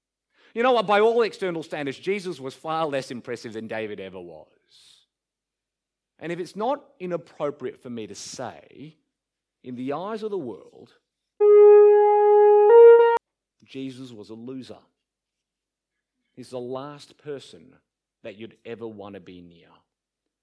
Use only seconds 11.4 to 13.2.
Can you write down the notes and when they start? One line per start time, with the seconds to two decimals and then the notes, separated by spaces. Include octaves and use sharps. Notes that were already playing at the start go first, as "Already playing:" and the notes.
Already playing: G#4
12.70 A#4
12.99 A#4